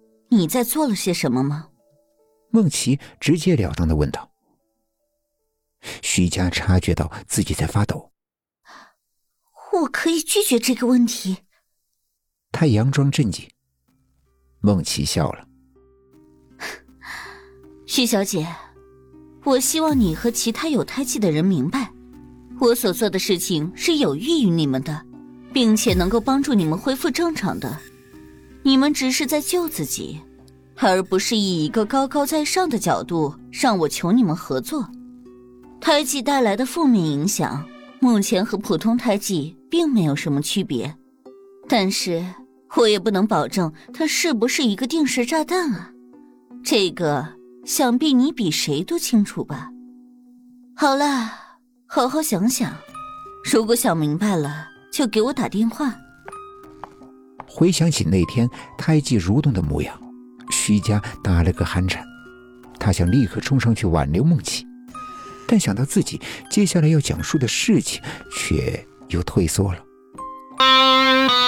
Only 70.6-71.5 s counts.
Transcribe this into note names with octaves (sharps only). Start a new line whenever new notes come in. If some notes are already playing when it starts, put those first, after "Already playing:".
Already playing: C4
B3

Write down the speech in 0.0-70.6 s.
你在做了些什么吗？孟琪直截了当的问道。许家察觉到自己在发抖，我可以拒绝这个问题。他佯装镇静。孟琪笑了。徐小姐，我希望你和其他有胎记的人明白，我所做的事情是有益于你们的，并且能够帮助你们恢复正常的。你们只是在救自己，而不是以一个高高在上的角度让我求你们合作。胎记带来的负面影响，目前和普通胎记并没有什么区别，但是我也不能保证它是不是一个定时炸弹啊！这个想必你比谁都清楚吧？好了，好好想想，如果想明白了，就给我打电话。回想起那天胎记蠕动的模样，徐家打了个寒颤，他想立刻冲上去挽留梦琪。但想到自己接下来要讲述的事情，却又退缩了。